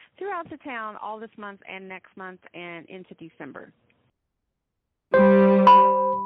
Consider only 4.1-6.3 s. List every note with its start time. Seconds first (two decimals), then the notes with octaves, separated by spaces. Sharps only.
5.14 G3 C5
5.67 B5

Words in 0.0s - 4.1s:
throughout the town all this month and next month and into December.